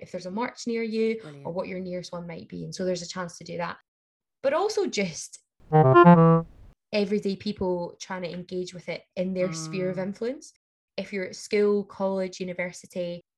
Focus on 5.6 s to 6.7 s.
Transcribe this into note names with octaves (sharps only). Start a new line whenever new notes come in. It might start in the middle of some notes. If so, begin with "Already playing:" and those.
D#3
C3
F4
F3
E3